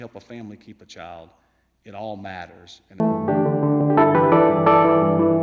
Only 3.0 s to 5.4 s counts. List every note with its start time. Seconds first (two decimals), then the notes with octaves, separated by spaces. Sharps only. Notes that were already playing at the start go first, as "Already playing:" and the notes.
Already playing: E3 A3
3.11 G2
3.28 D3 D4 G4
3.46 D3
3.63 D3
3.80 D3
3.90 G4
3.97 G2 E4 A4
4.14 E3 G4 B4
4.32 E3 A4 D5
4.49 G2
4.66 E3 A4 D5
4.84 E3
5.02 G2
5.19 E3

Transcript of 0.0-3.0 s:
help a family keep a child, it all matters and